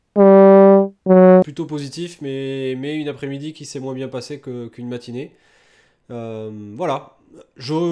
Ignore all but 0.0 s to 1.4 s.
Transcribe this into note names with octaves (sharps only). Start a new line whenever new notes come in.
G3
F#3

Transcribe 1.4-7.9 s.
plutôt positif, mais, mais une après-midi qui s'est moins bien passée qu'une matinée. voilà, je